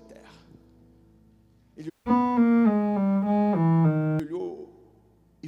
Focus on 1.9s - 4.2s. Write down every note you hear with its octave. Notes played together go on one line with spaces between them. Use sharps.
B3
A#3
G#3
G3
G#3
E3
D#3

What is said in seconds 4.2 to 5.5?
olhou e